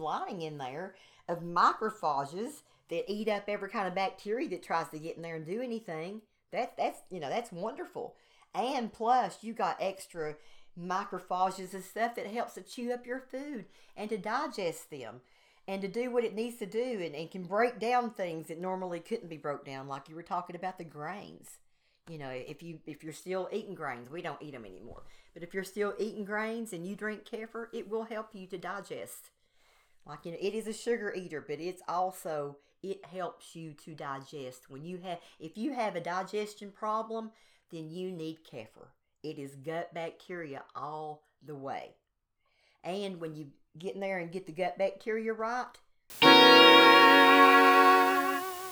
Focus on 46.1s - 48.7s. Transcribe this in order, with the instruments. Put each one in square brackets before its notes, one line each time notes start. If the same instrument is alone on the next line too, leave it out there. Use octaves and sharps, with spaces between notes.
[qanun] E3 B3 [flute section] C#4 [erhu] F#4 [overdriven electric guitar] A#4